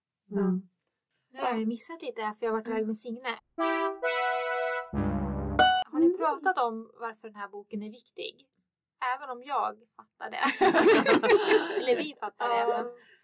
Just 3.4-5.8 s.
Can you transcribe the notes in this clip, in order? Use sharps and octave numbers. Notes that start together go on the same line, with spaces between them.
E4 G4
B4 E5 F#5
C#2 G2
F#5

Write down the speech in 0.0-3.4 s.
Mm. Nu har jag missat lite för jag har varit iväg med Signe.